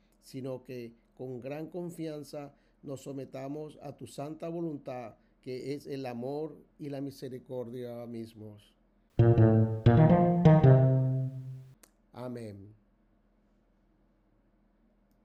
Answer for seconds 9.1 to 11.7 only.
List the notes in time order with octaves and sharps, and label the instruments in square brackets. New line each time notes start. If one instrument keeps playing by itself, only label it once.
[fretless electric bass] A#2
A2
A#2
D#3
F3
D#3
C3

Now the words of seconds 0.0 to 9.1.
sino que con gran confianza nos sometamos a tu santa voluntad, que es el amor y la misericordia mismos.